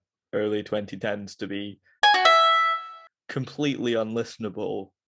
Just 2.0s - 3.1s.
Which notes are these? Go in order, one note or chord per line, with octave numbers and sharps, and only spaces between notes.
G#5
F#4
E5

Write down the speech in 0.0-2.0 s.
early 2010s to be